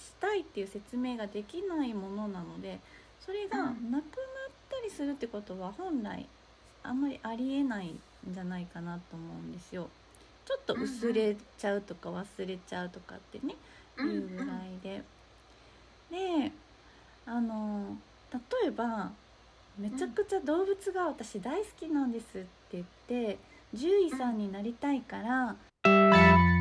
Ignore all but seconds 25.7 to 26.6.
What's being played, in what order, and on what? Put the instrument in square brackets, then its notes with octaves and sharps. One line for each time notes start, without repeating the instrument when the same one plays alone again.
[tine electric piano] G3 G4 [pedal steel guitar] E5
[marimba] F2 F3 [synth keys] B5 A6 C#7